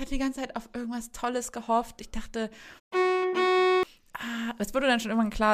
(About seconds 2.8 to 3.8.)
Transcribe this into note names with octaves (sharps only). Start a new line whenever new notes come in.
F#4
F#4